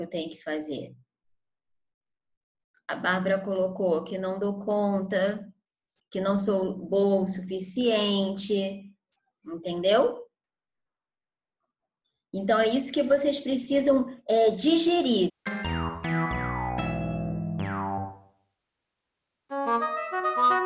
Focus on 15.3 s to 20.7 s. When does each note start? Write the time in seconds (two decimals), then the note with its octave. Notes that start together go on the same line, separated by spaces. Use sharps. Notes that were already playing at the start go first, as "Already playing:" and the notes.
15.47 G3 G#3 C5
15.64 E2 A#5
16.04 E3 B3
16.31 B1
16.78 G#2 E3 E5
17.59 G2
19.51 C#4
19.66 A#3
19.81 D#5
19.96 E5
20.12 F#4
20.24 D#5
20.37 B3
20.50 F#4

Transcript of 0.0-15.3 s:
eu tenho que fazer. A Bárbara colocou que não dou conta, que não sou boa o suficiente, entendeu? Então é isso que vocês precisam é, digerir.